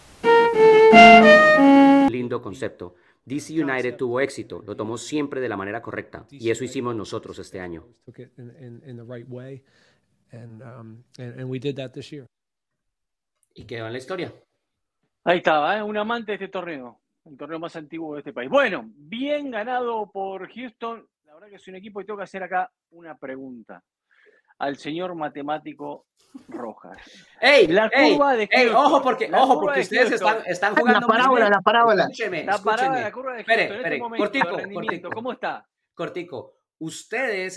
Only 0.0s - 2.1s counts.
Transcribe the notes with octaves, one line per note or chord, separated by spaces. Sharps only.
A#4
A4
A3 F5
D#5
C#4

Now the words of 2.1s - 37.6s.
lindo concepto. DC United tuvo éxito, lo tomó siempre de la manera correcta y eso hicimos nosotros este año. Y quedó en la historia. Ahí estaba, ¿eh? un amante de este torneo el torneo más antiguo de este país. Bueno, bien ganado por Houston. La verdad que es un equipo y tengo que hacer acá una pregunta al señor matemático Rojas. ¡Ey! La curva de Houston, ojo porque, ojo porque ustedes están, están, jugando. La parábola, la parábola. Escúcheme, la parábola, la curva de Houston. Espere, espere, en este cortico, cortico. ¿Cómo está? Cortico. Ustedes